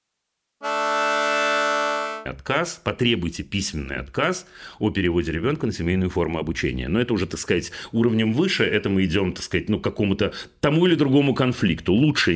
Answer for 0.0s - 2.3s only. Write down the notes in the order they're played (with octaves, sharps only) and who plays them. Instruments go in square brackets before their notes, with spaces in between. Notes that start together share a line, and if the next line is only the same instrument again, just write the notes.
[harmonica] A3 D4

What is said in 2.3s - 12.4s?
отказ, потребуйте письменный отказ о переводе ребенка на семейную форму обучения. Но это уже, так сказать, уровнем выше, это мы идем, так сказать, ну, к какому-то тому или другому конфликту. Лучше